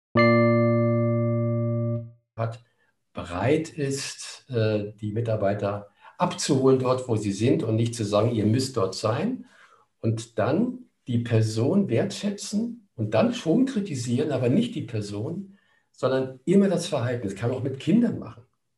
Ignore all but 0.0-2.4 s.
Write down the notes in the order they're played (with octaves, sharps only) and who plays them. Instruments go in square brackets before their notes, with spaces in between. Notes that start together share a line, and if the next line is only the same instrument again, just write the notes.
[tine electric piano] A#2 D5 C7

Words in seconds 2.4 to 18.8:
hat, bereit ist, äh, die Mitarbeiter abzuholen dort, wo sie sind und nicht zu sagen, ihr müsst dort sein. Und dann die Person wertschätzen und dann schon kritisieren, aber nicht die Person, sondern immer das Verhalten. Das kann man auch mit Kindern machen.